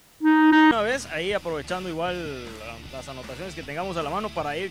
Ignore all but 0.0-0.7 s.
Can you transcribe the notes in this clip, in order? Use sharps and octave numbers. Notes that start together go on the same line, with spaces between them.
D#4
D#4